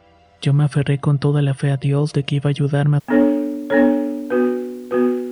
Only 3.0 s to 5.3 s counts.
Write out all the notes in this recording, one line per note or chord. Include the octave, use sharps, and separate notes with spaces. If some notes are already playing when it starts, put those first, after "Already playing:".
B3 D4 A4 C#5
B3 D4 A4 C#5
B3 F#4 B4
B3 F#4 B4